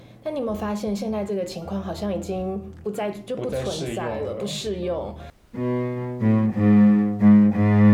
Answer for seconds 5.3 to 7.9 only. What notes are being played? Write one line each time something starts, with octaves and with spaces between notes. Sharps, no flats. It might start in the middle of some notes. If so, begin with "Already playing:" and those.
B2
A2
G#2
G#2
G#2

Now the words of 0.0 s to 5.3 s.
但你有没有发现，现在这个情况好像已经不再就不存在了，不适用。